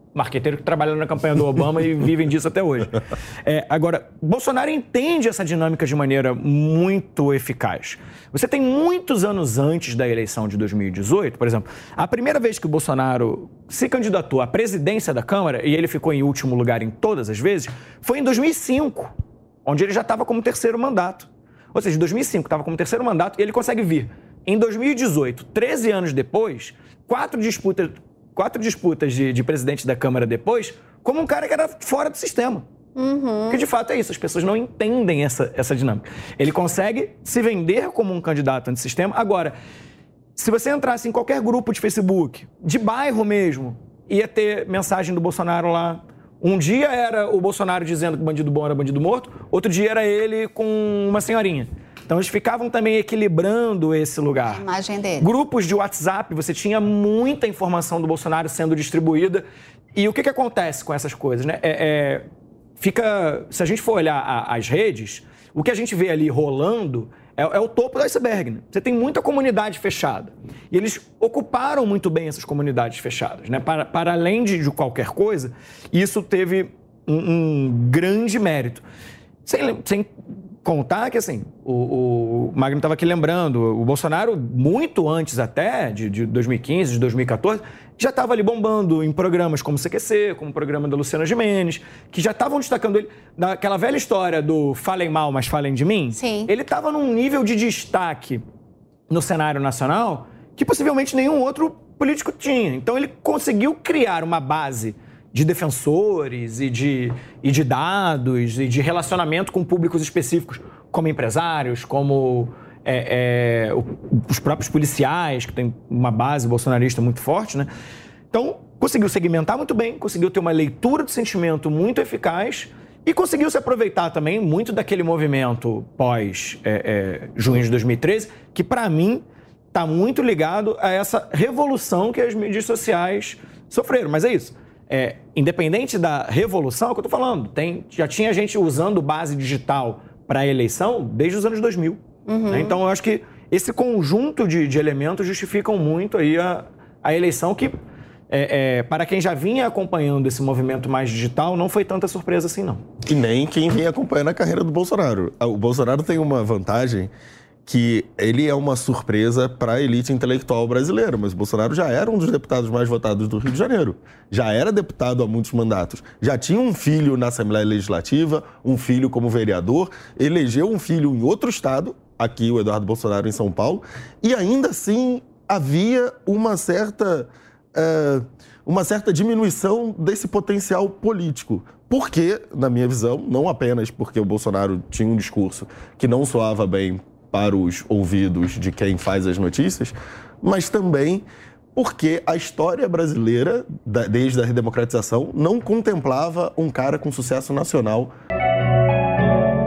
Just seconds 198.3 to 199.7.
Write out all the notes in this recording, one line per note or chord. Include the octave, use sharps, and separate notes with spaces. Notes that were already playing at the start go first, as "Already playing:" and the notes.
Already playing: C#2 B2 F#3 D5 E5
F#5
C#2 B2 F#3 F#5
G#5
C#2 C#3 F#3 A3 D5